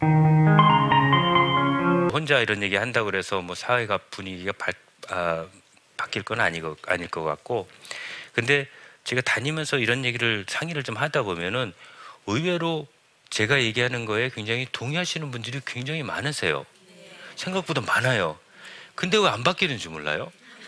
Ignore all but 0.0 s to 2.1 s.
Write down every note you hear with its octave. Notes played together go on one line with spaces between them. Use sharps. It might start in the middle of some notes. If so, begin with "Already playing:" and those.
D#3
D#3
G#3
C6
C#3 A#5
C#3 A#5
F3 C6
C#3 C6
C#4
F3